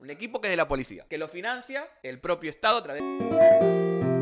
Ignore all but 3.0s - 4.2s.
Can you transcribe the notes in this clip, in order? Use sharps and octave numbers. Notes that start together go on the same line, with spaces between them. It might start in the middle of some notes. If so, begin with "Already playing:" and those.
Already playing: C#4 F#4
A#3
E4
F4
F#4
F3 G4
C3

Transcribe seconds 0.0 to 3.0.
Un equipo que es de la policía, que lo financia el propio Estado a través